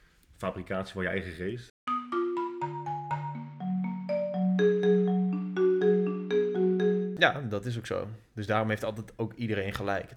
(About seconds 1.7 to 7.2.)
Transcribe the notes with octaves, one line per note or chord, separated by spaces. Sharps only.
B3 D#6
F4 D6
F4 B5
D3 A#5
D3 G#5
D3 A#5
A#3
F#3
A#3
A#3 D5
F#3
D4 G#4
F#3 G#4
F#3
D4
D4 F#4
F#3 G#4
D4
B3 G#4
F#3 F#4
F#3 G#4